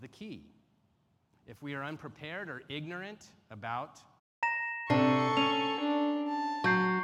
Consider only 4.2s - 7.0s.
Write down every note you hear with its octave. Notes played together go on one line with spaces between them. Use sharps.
A#5 A#6 E7
C3 D4 A4 C#6 C7
C#4 F7
D4
A5
F#3 C#6 G6 C7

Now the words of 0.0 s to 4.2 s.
the key. If we are unprepared or ignorant about